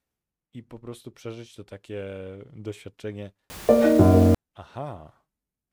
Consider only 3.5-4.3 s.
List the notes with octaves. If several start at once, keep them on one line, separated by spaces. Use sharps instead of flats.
A#3 D5
D#4
F#2
A#3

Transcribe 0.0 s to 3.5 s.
i po prostu przeżyć to takie doświadczenie,